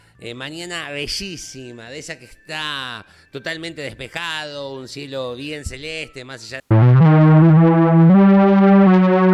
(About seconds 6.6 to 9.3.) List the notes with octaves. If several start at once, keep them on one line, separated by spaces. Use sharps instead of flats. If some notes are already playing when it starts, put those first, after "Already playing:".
A2
B2
C3
E3
D#3
E3
D#3
E3
F#3
G3
F#3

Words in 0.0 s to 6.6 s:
eh, mañana bellísima, de esa que está totalmente despejado, un cielo bien celeste, más allá